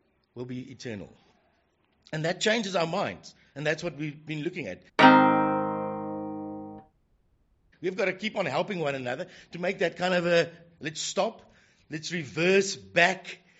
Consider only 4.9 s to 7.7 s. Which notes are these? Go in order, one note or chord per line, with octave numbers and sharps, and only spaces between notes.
G#2 D#3 C4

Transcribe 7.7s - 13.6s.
We've got to keep on helping one another to make that kind of a let's stop, let's reverse back